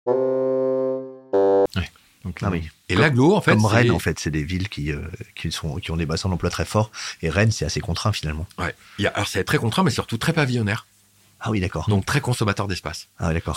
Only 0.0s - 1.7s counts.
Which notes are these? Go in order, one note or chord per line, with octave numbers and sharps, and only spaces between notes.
B2
C3
G2